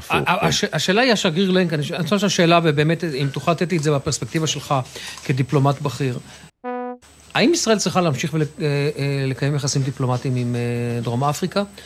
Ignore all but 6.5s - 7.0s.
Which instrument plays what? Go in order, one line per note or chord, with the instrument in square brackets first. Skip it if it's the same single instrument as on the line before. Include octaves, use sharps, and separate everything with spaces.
[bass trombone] B3